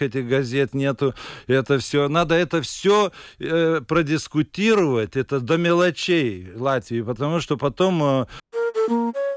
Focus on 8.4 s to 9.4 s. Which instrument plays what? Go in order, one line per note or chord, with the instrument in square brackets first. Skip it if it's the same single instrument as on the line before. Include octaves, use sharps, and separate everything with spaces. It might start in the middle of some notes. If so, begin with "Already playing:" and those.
[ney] A#4
A4
A#3
C#5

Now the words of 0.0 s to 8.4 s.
этих газет нету. Это все, надо это все э, продискутировать, это до мелочей Латвии, потому что потом э,